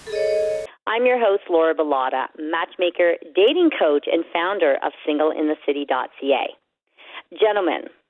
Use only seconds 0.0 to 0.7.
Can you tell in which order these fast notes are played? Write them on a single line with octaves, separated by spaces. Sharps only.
A4 G#4 D#5 C#5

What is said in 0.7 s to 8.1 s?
I'm your host, Laura Bilotta, matchmaker, dating coach, and founder of singleinthecity.ca. Gentlemen,